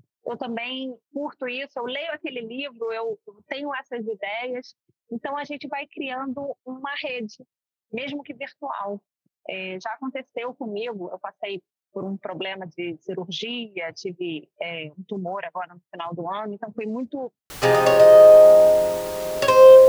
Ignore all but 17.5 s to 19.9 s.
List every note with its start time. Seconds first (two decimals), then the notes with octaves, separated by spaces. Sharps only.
17.62 C3 F3 G#3 D#4
17.75 D#5
17.86 C#5
18.00 D#5
19.42 C#5
19.48 C5